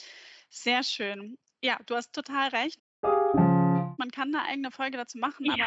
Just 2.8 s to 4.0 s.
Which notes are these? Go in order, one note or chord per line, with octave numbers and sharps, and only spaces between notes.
G4 G#4 F5 D#6
C#3 F3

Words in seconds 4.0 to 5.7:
Man kann eine eigene Folge dazu machen, ja.